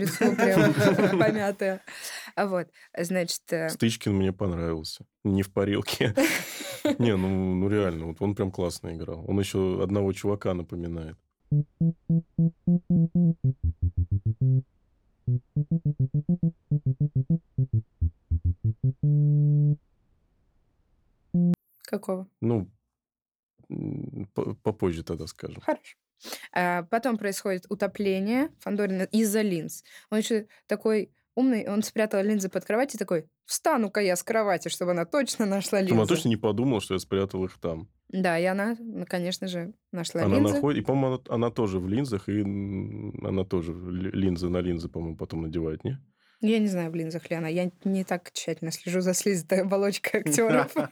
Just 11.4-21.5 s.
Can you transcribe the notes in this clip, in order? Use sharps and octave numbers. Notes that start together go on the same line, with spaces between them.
D3
E3
E3
E3
F3
F3
E3
F3
E3
C3
E2
F2
F2
G2
A2
C3
B2
D3
E3
D3
C3
D3
F3
E3
D3
C3
D3
C3
E3
C3
A2
E2
E2
F2
A2
C3
D3
F3